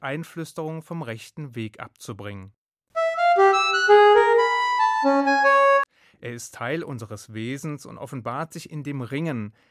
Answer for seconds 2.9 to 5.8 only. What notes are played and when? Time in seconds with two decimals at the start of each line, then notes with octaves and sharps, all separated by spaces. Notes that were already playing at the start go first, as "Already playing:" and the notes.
2.96 E5
3.18 F5
3.37 G4
3.53 E6
3.73 F#6
3.89 G#4
4.15 A#4
4.38 B5
4.79 A5
5.04 C#4
5.26 G#5
5.44 C#5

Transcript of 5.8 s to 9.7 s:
Er ist Teil unseres Wesens und offenbart sich in dem Ringen,